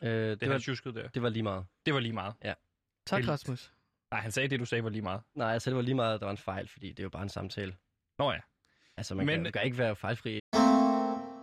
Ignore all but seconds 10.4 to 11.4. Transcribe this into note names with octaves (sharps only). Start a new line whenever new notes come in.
A3 A#3 C4